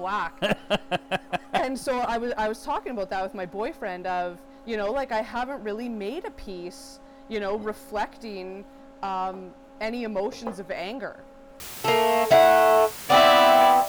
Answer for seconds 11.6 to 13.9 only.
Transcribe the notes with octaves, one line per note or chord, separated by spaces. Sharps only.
A3 A#3
A3 E4 F#5
B3 C4 E4 D5 E5